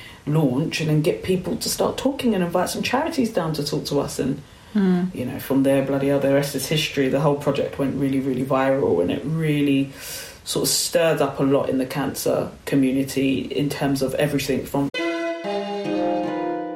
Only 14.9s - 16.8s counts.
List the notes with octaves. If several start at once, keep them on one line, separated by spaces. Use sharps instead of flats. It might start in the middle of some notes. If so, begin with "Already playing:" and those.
E4 B4
G3
F3 D#4 D#5
F4 A#4 B4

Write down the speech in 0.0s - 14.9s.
launch and then get people to start talking and invite some charities down to talk to us and. Mm. You know, from there, bloody hell, the rest is history. The whole project went really, really viral, and it really sort of stirred up a lot in the cancer community in terms of everything from